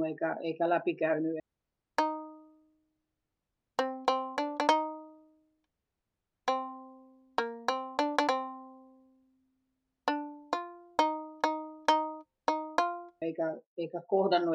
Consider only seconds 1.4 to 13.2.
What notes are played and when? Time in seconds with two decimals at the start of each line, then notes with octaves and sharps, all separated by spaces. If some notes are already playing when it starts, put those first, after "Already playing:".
1.98 D#4
3.79 C4
4.08 C4
4.38 D4
4.60 D4
4.69 D#4
6.48 C4
7.38 A#3
7.68 C4
7.99 D4
8.18 D4
8.29 C4
10.08 D4
10.53 F4
10.99 D#4
11.44 D#4
11.88 D#4
12.48 D#4
12.78 F4